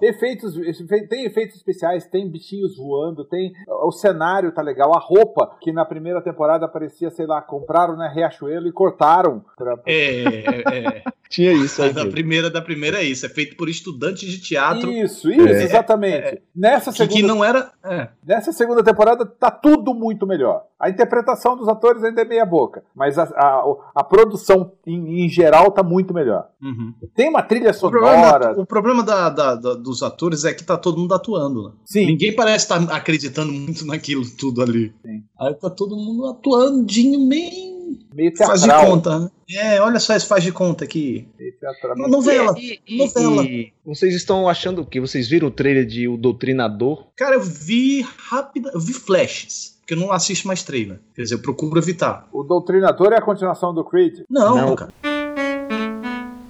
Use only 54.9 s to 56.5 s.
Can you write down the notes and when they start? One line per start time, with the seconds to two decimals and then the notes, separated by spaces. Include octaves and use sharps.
55.04 D4
55.37 C#4
55.70 A3
56.03 B3